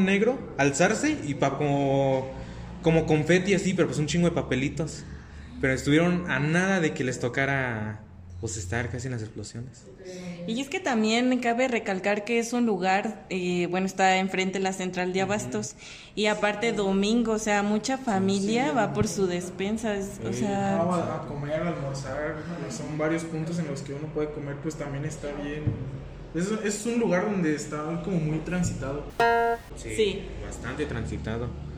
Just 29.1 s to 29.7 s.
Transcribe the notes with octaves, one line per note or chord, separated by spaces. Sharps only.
A#3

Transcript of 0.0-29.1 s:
negro alzarse y pa como como confeti así, pero pues un chingo de papelitos. Pero estuvieron a nada de que les tocara pues estar casi en las explosiones. Y es que también cabe recalcar que es un lugar, eh, bueno, está enfrente de la central de abastos y aparte domingo, o sea, mucha familia va por su despensa, es- o sea, No, a, a comer, a almorzar, son varios puntos en los que uno puede comer, pues también está bien. Es, es un lugar donde está como muy transitado.